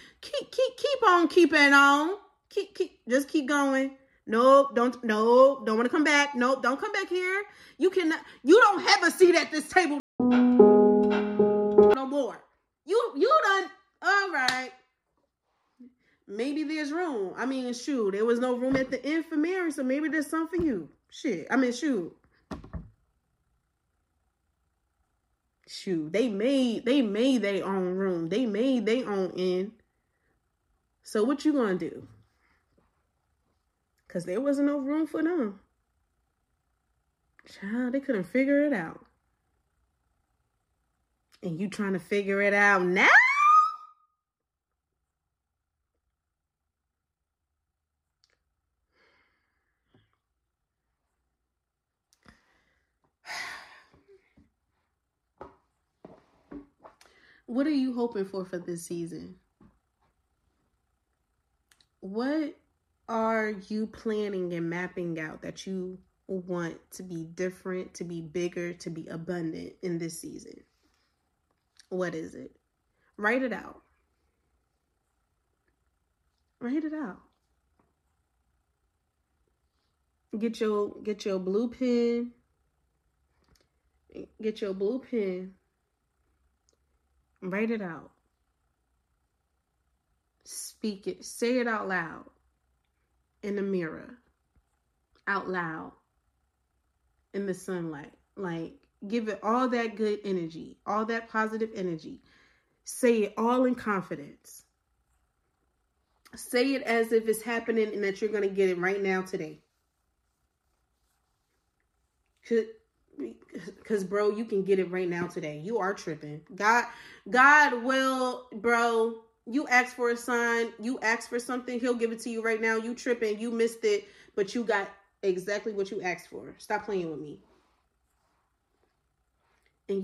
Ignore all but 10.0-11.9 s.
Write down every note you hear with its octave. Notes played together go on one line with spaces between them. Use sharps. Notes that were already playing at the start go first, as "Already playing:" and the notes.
B3
G#3
G#3
G#3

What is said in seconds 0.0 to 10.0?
Keep keep keep on keeping on. Keep keep just keep going. Nope, don't nope, don't want to come back. Nope, don't come back here. You cannot you don't have a seat at this table